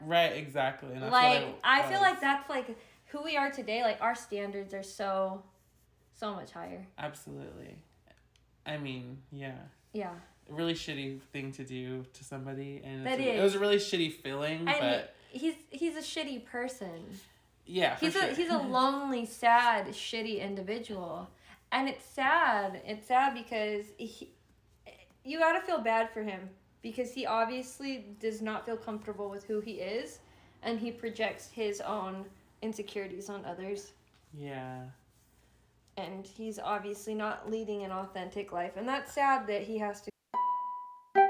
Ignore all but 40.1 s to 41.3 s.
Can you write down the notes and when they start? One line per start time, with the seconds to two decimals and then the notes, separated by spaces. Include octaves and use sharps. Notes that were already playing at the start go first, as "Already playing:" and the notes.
40.34 B5
41.15 G4 G5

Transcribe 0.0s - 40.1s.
right, exactly. Like what I feel like that's like who we are today. Like our standards are so, so much higher. absolutely. I mean, yeah. Yeah, really shitty thing to do to somebody and That it's a- is. it was a really shitty feeling and but he's he's a shitty person. yeah He's sure. a he's a lonely, sad, shitty individual, and it's sad. It's sad because he, you got to feel bad for him because he obviously does not feel comfortable with who he is, and he projects his own insecurities on others. yeah And he's obviously not leading an authentic life, and that's sad that he has to